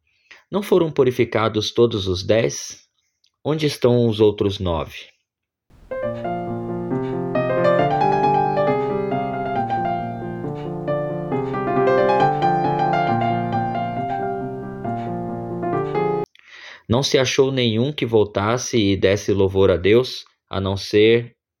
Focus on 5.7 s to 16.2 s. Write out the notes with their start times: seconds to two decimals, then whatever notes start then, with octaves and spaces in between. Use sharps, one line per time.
5.91 C5
6.03 A#2 D5
6.24 F3 F5
6.47 A#2
6.69 F3
6.91 C3
7.13 F3
7.35 C3 D#5
7.49 C5
7.57 F3
7.64 D5
7.79 D3 F5
7.90 G5
8.01 G3 G#5
8.12 G#5
8.23 D3 G#5
8.34 G5
8.45 G3
8.57 D5
8.67 C3 G#4
8.89 G3
9.11 C3 F5
9.33 G3 F5
9.46 F5
9.56 A#2 G5
9.70 G5
9.77 F3
9.85 F5
9.99 A#2
10.22 F3
10.44 D3
10.65 F3
10.88 D3 D5
11.09 F3
11.31 C3 G#4
11.53 G3 G4
11.67 F4
11.75 C3 G4
11.87 C5
11.98 G3 D5
12.09 G#5
12.20 D3 G5
12.42 F3 G5
12.64 D3 G#5
12.79 G5
12.86 F3
12.93 F5
13.07 A#2 G5
13.21 F5
13.30 F3
13.52 A#2 G5
13.74 F3 F5
13.96 C3 F5
14.10 G5
14.18 G3 F5
14.41 C3
14.62 G3
14.84 A#2 F5
15.07 F3
15.29 A#2
15.50 F3
15.63 F4
15.73 D3 G4
15.95 F3 G#4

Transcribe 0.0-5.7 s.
Não foram purificados todos os dez? Onde estão os outros nove?